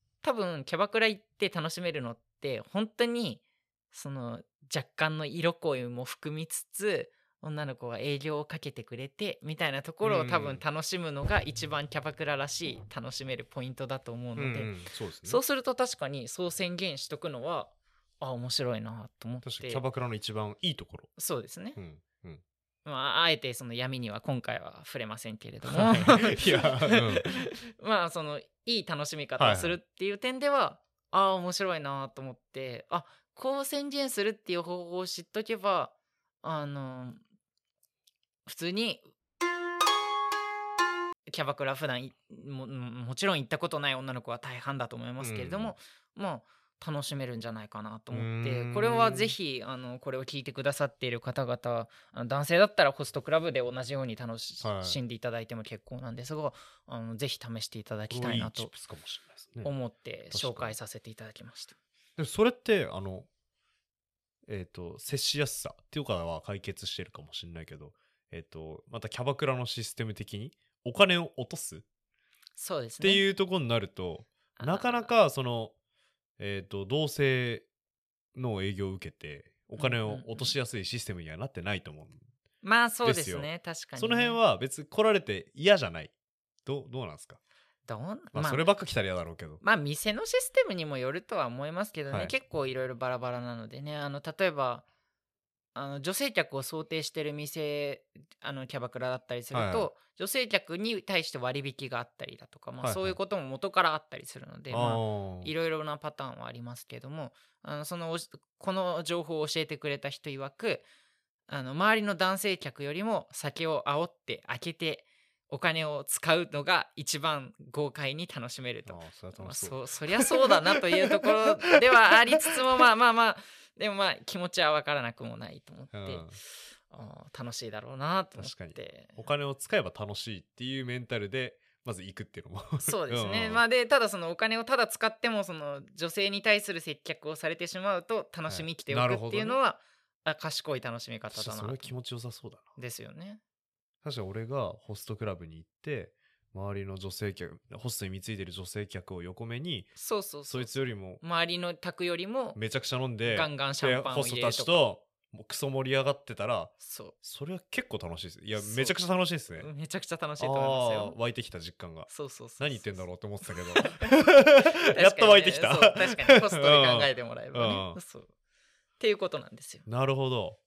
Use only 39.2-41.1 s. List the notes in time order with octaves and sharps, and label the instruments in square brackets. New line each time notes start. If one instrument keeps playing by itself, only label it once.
[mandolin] F4
D#6
G#4 C#6
G#4
F4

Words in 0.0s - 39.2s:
多分キャバクラ行って楽しめるのって、本当に、その若干の色恋も含みつつ、女の子が営業をかけてくれて、みたいなところを多分楽しむのが一番キャバクラらしい楽しめるポイントだと思うので、うんうんそうですね。そうすると確かにそう宣言しとくのは、あ、面白いなと思って。確かにキャバクラの一番いいところ。そうですね。うん。うん。まあ、あえてその闇には今回は触れませんけれども。いや、うん。まあそのいい楽しみ方をするっていう点では、ああ面白いなと思ってあこう宣言するっていう方法を知っとけばあの普通に